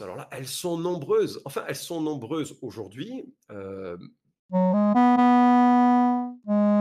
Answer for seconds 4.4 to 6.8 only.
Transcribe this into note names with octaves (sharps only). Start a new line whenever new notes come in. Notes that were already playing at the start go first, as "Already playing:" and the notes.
F#3
G#3
B3
B3
G#3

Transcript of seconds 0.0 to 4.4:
Alors là, elles sont nombreuses. Enfin, elles sont nombreuses aujourd'hui euh,